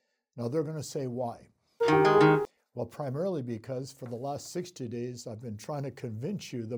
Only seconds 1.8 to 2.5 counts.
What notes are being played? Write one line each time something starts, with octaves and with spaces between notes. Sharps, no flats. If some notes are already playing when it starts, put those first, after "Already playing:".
Already playing: A#4
D#3 G4
G#3
G#4
D#3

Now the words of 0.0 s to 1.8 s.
Now they're going to say why.